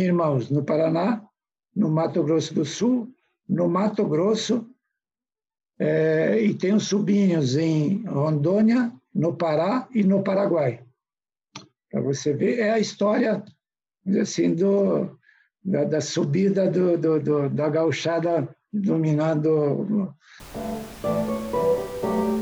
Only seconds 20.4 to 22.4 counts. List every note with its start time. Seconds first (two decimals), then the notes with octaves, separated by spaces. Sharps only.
20.54 G2 D3 A3
21.04 A2 E3 A3 D5
21.28 C#5
21.53 F#2 E3 G3 B4
21.78 G4
22.02 G2 F#3 A3 G4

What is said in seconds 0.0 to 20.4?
irmãos no Paraná, no Mato Grosso do Sul, no Mato Grosso, é, e tenho sobrinhos em Rondônia, no Pará e no Paraguai. Para você ver, é a história assim, do, da, da subida do, do, do, da gauchada dominando